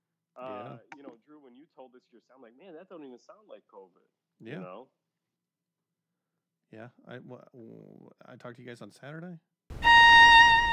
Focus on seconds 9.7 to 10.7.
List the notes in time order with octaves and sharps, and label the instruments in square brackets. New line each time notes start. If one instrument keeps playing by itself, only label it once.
[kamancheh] A#5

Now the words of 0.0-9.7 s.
uh, you know, Drew, when you told us your sound, like, man, that don't even sound like COVID. Yeah, You know? yeah. I wha- w- I talked to you guys on Saturday.